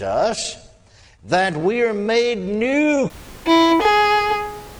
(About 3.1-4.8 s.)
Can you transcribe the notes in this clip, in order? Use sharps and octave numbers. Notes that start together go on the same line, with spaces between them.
E4
G#4